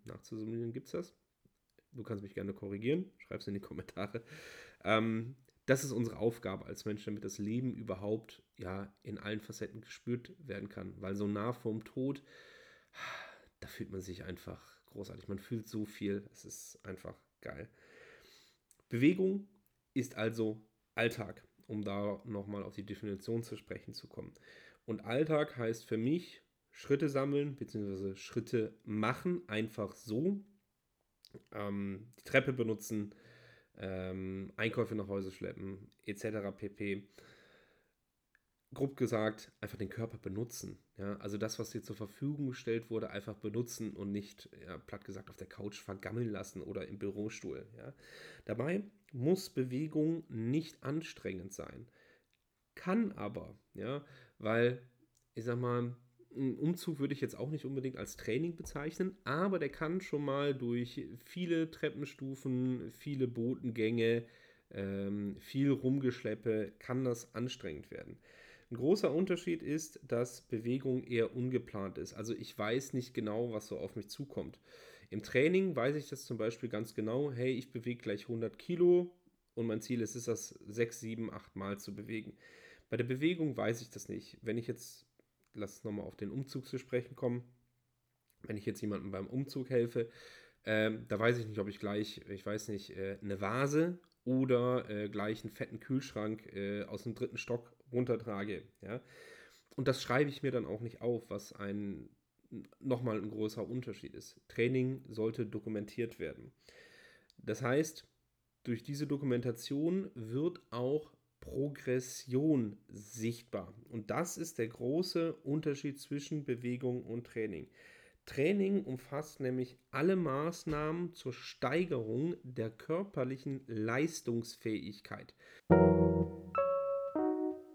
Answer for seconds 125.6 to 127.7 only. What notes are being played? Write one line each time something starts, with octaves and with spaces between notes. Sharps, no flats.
F2 E3 F#3 A#4
C#5 E6
D#4 F#4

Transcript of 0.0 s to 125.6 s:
nachzusimulieren, gibt es das? Du kannst mich gerne korrigieren, schreib es in die Kommentare. Ähm, das ist unsere Aufgabe als Mensch, damit das Leben überhaupt ja in allen Facetten gespürt werden kann. Weil so nah vorm Tod, da fühlt man sich einfach großartig. Man fühlt so viel, es ist einfach geil. Bewegung ist also Alltag, um da nochmal auf die Definition zu sprechen zu kommen. Und Alltag heißt für mich Schritte sammeln bzw. Schritte machen, einfach so. Ähm, die Treppe benutzen, ähm, Einkäufe nach Hause schleppen, etc. pp. grob gesagt, einfach den Körper benutzen. Ja? Also das, was dir zur Verfügung gestellt wurde, einfach benutzen und nicht, ja, platt gesagt, auf der Couch vergammeln lassen oder im Bürostuhl. Ja? Dabei muss Bewegung nicht anstrengend sein. Kann aber, ja, weil, ich sag mal, ein Umzug würde ich jetzt auch nicht unbedingt als Training bezeichnen, aber der kann schon mal durch viele Treppenstufen, viele Botengänge, ähm, viel Rumgeschleppe, kann das anstrengend werden. Ein großer Unterschied ist, dass Bewegung eher ungeplant ist. Also ich weiß nicht genau, was so auf mich zukommt. Im Training weiß ich das zum Beispiel ganz genau. Hey, ich bewege gleich 100 Kilo und mein Ziel ist es, das 6, 7, 8 Mal zu bewegen. Bei der Bewegung weiß ich das nicht. Wenn ich jetzt, lass nochmal auf den Umzug zu sprechen kommen, wenn ich jetzt jemandem beim Umzug helfe, ähm, da weiß ich nicht, ob ich gleich, ich weiß nicht, äh, eine Vase oder äh, gleich einen fetten Kühlschrank äh, aus dem dritten Stock runtertrage. Ja? Und das schreibe ich mir dann auch nicht auf, was ein nochmal ein großer Unterschied ist. Training sollte dokumentiert werden. Das heißt, durch diese Dokumentation wird auch Progression sichtbar. Und das ist der große Unterschied zwischen Bewegung und Training. Training umfasst nämlich alle Maßnahmen zur Steigerung der körperlichen Leistungsfähigkeit.